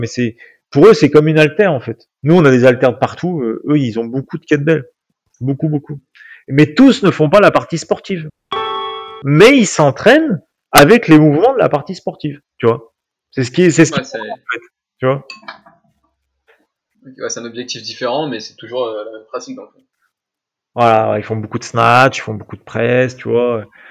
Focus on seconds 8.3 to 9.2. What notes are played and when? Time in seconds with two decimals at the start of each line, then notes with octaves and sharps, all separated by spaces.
8.52 G4 A4 C#6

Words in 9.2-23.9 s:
Mais ils s'entraînent avec les mouvements de la partie sportive, tu vois. C'est ce qui, c'est ce Ouais, qui, c'est en fait, tu vois. Ouais, c'est un objectif différent, mais c'est toujours euh, la même pratique dans le fond. Voilà, ils font beaucoup de snatch, ils font beaucoup de presse, tu vois,